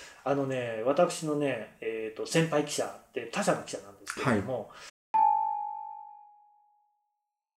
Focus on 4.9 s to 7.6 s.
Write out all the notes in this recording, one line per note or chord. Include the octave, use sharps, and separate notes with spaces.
G#5 A5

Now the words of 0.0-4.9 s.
あのね、私のね、えっ、と、先輩記者って他社の記者なんですけれども、